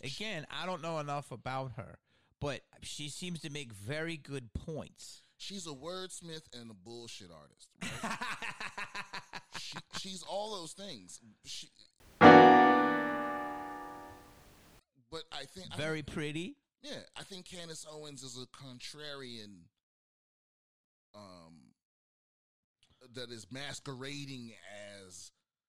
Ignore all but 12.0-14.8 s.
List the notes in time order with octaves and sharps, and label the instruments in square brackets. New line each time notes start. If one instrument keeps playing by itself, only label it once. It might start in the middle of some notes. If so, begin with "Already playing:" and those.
[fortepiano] E3 A#3 B3 D4 F#4